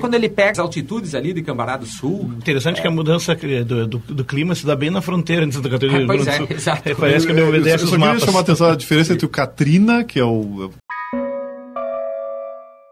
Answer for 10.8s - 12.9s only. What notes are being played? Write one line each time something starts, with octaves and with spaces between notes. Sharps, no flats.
B5 D#6 G#6 A#6 C#7
B3 C#5
C#5 E5 F5 D6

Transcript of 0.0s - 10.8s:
quando ele pega as altitudes ali de Cambará do Sul. Interessante é. que a mudança do, do, do, clima se dá bem na fronteira entre Santa Catarina e Rio Grande do Sul. Exato. É, parece que obedece os mapas. Eu só queria chamar a atenção a diferença entre o Katrina, que é o...